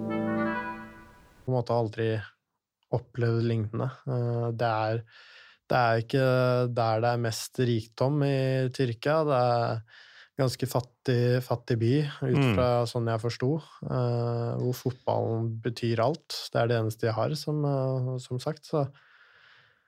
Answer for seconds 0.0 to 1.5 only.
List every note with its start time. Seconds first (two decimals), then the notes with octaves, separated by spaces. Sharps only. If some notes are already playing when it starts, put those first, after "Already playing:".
Already playing: A2 E3 G3
0.10 A4
0.27 F#4
0.36 D4
0.45 E4
0.54 B4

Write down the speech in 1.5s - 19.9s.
en måte aldri opplevd lignende. Uh, det er det er ikke der det er mest rikdom i Tyrkia. Det er ganske fattig, fattig by, ut Mm. fra sånn jeg forsto. Uh, hvor fotballen betyr alt. Det er det eneste de har, som, uh, som sagt. Så